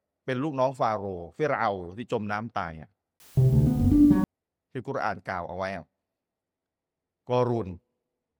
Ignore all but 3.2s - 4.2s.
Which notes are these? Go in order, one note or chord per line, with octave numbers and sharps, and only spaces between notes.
C3
D2
B3
F#1
D4
F#3